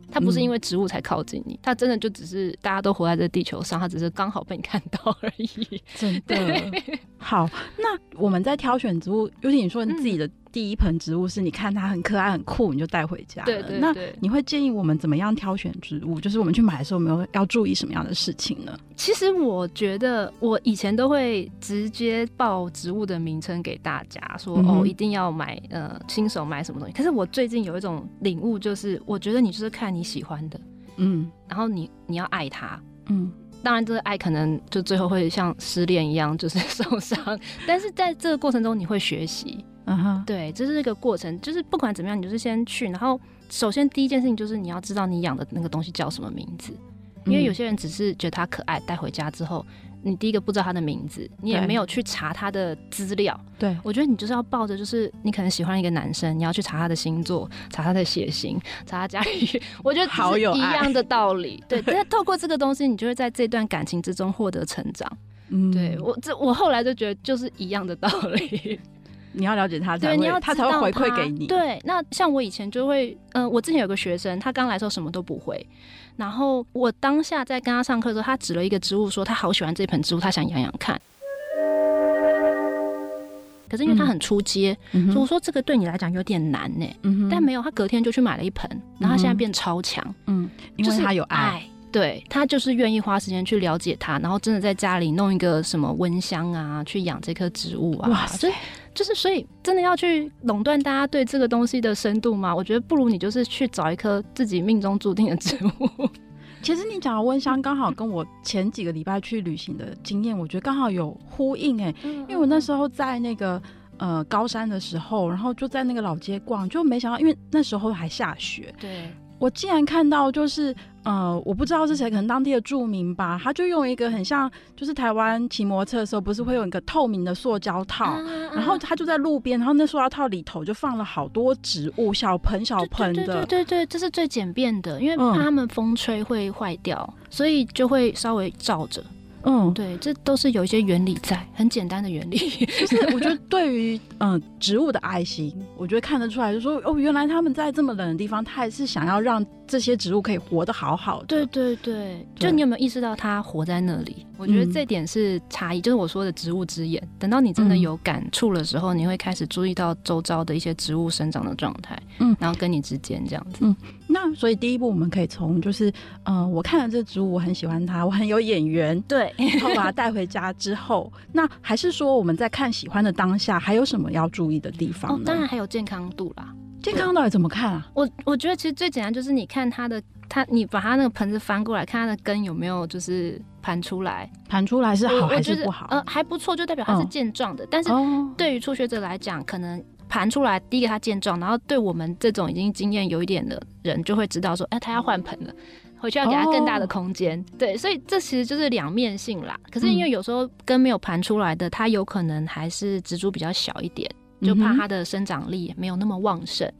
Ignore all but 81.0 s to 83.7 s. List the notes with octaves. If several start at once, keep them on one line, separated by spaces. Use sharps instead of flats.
C#5
D5
D4 G4 C5 D#5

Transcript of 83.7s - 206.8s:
可是因为他很出街，嗯、所以我说这个对你来讲有点难呢。嗯、但没有，他隔天就去买了一盆，然后他现在变超强。嗯，因为他有爱，对他就是愿意花时间去了解它，然后真的在家里弄一个什么温箱啊，去养这棵植物啊。哇塞，所以就是所以真的要去垄断大家对这个东西的深度吗？我觉得不如你就是去找一棵自己命中注定的植物。其实你讲的温香刚好跟我前几个礼拜去旅行的经验，我觉得刚好有呼应哎、欸，因为我那时候在那个呃高山的时候，然后就在那个老街逛，就没想到，因为那时候还下雪，对。我竟然看到，就是呃，我不知道是谁，可能当地的住民吧，他就用一个很像，就是台湾骑摩托车的时候，不是会有一个透明的塑胶套，啊啊、然后他就在路边，然后那塑胶套里头就放了好多植物，小盆小盆的，对对对对，这是最简便的，因为怕他们风吹会坏掉，嗯、所以就会稍微罩着。嗯，对，这都是有一些原理在，很简单的原理。就是我觉得对于嗯、呃、植物的爱心，我觉得看得出来，就说哦，原来他们在这么冷的地方，他还是想要让这些植物可以活得好好的。对对对，就你有没有意识到它活在那里？我觉得这点是差异，就是我说的植物之眼。等到你真的有感触的时候，你会开始注意到周遭的一些植物生长的状态，嗯，然后跟你之间这样子。嗯，那所以第一步我们可以从就是，呃，我看了这植物，我很喜欢它，我很有眼缘，对，然后把它带回家之后， 那还是说我们在看喜欢的当下，还有什么要注意的地方呢？哦，当然还有健康度啦。健康到底怎么看啊？我我觉得其实最简单就是你看它的。它，你把它那个盆子翻过来，看它的根有没有就是盘出来，盘出来是好还是不好？呃，还不错，就代表它是健壮的。哦、但是对于初学者来讲，可能盘出来，第一个它健壮，然后对我们这种已经经验有一点的人，就会知道说，哎、欸，他要换盆了，回去要给它更大的空间。哦、对，所以这其实就是两面性啦。可是因为有时候根没有盘出来的，它有可能还是植株比较小一点，就怕它的生长力没有那么旺盛。